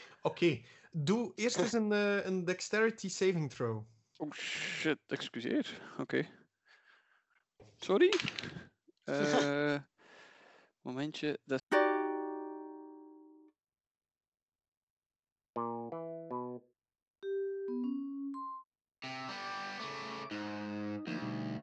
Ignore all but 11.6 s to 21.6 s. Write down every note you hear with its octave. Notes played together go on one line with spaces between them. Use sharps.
D#4 F#4 G4 D5
A#2
E3
B2
G4
B3
C#4
C6
C3
G3 B3 D6
C#3 A3
G#2 D#4
D2 F3 A#3 D#4
B2 G3 D#4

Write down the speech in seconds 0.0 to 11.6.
Oké, doe eerst eens een, eh, een dexterity saving throw. Oh shit, excuseer. Oké. Sorry? Eh, momentje, dat